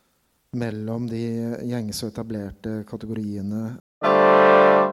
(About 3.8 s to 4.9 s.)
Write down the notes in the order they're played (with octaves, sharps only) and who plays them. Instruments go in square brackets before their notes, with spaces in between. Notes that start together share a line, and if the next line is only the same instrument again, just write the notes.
[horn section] D3 G3 A3 F4 C5 D5